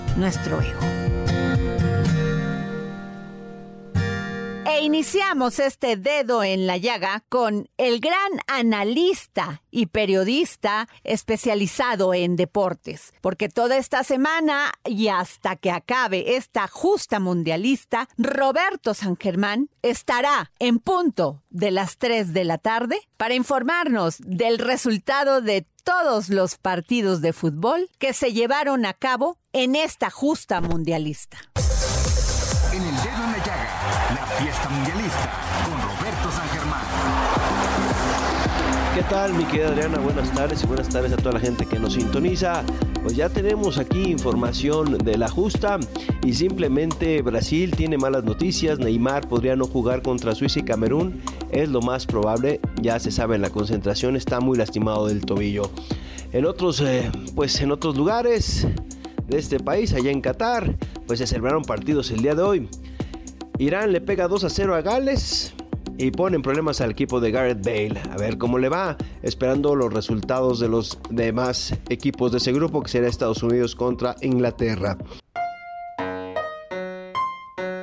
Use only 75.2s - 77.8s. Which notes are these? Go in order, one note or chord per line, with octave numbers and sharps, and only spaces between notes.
F5
F#2
D#5
F#3
C6
F#3